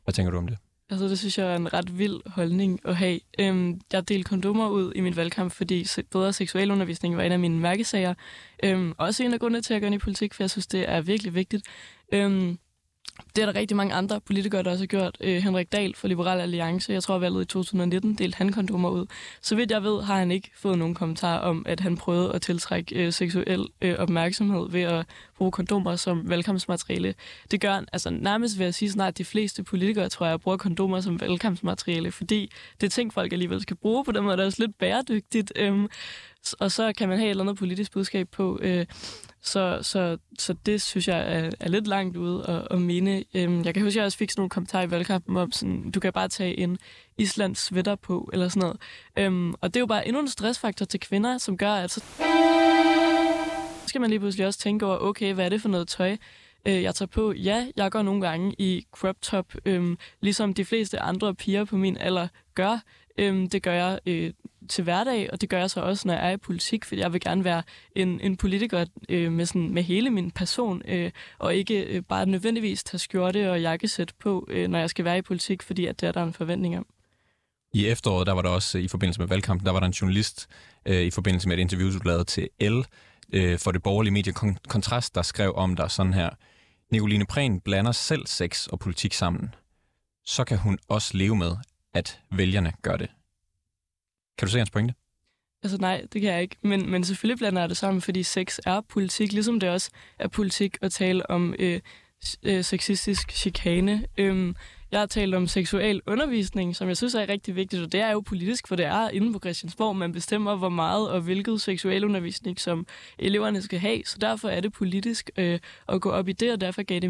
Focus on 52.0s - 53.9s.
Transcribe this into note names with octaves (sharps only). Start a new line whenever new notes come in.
D#4 E4 G5